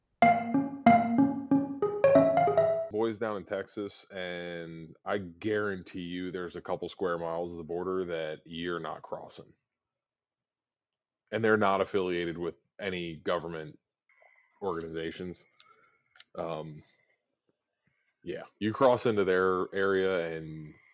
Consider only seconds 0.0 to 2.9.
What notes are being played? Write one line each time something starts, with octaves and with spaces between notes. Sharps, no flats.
A#3 F5
C#4
A#3 F5
C#4
C#4
G#4
C#5
C#4 E5
F5
G#4
E5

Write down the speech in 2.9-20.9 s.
boys down in Texas, and I guarantee you, there's a couple square miles of the border that you're not crossing, and they're not affiliated with any government organizations. Um, yeah, you cross into their area, and